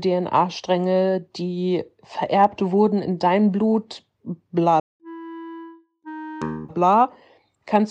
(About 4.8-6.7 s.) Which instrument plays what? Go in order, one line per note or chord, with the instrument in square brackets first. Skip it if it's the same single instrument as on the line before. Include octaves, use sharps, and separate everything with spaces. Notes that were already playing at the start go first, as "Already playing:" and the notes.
[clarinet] E4
D#4
[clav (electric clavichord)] D#2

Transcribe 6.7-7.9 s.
bla, kannst